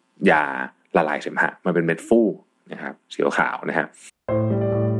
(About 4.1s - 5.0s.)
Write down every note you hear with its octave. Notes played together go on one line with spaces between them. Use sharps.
A2 C5
G3
D5
A2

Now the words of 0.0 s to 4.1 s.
ยาละลายเสมหะมันเป็นเม็ดฟูนะครับสีขาวนะฮะ